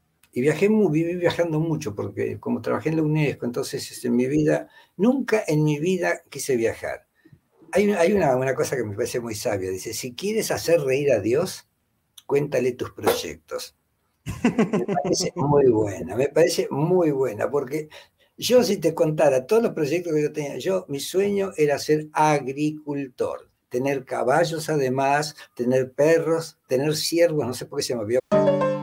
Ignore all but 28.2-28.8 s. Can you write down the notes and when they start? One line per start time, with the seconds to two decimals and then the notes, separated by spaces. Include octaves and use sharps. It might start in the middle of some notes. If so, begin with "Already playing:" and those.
28.32 D3 G3 D#5
28.47 C#5
28.61 C5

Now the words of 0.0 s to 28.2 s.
y viajé, viví viajando mucho, porque como trabajé en la UNESCO, entonces este, en mi vida, nunca en mi vida quise viajar. Hay, hay una, una, cosa que me parece muy sabia, dice, si quieres hacer reír a Dios, cuéntale tus proyectos. Me parece muy buena, me parece muy buena, porque yo si te contara todos los proyectos que yo tenía, yo, mi sueño era ser agricultor, tener caballos además, tener perros, tener ciervos, no sé por qué se me había